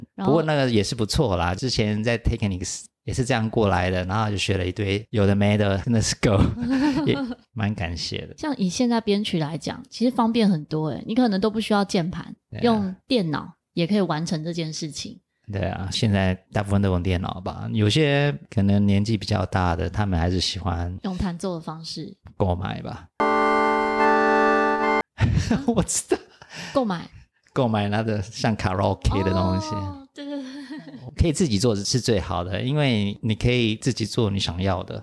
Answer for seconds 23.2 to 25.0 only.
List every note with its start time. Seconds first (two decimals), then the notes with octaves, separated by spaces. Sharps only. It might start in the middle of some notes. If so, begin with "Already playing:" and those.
Already playing: A3 D4 G4 C6
23.99 A5
24.82 C6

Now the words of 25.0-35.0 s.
啊、我知道，购买 购买那个像卡拉 OK 的东西。哦可以自己做是最好的，因为你可以自己做你想要的。